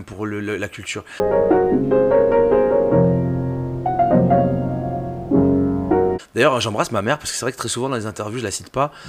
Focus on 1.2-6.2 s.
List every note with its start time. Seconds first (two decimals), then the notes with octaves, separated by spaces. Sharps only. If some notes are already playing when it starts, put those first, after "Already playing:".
Already playing: F#2 G#4 C5 D#5
1.31 A#4 C#5
1.50 F#4 A#4
1.71 C#3 G#3 C4
1.91 G#4 C5
2.11 A#4 C#5
2.31 A#4 C#5
2.51 G#4 C5
2.70 A#4 C#5
2.90 F2 C3 F3 C4 A#4 C#5
3.86 F#5
3.99 F5
4.10 F2 C3 F#3 A#3 C5 D#5
4.30 C#5 F5
5.31 F#2 C#3 G#3 C#4
5.91 F#4 A#4